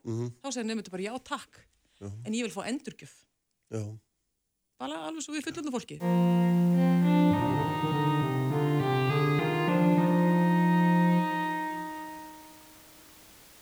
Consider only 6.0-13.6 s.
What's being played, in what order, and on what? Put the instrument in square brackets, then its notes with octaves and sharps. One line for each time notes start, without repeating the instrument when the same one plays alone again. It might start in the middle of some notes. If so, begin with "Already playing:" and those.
Already playing: [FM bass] F3 [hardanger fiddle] A#3
[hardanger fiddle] C4
D4
[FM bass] G#2 [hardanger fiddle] D#4
[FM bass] A#2
C3
D3
D#3
D#3
D3
C3
[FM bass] D3 [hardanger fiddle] F4
[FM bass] C3 [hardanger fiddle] G4
[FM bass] D3 [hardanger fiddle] G#4
[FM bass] D#3 [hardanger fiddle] F4
[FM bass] F3 [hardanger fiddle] D4
[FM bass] F3 [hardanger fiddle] D#4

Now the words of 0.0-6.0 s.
Þá segir nefndur bara já takk, en ég vil fá endurgjöf. Já, Bara alveg svo við fullunum fólki.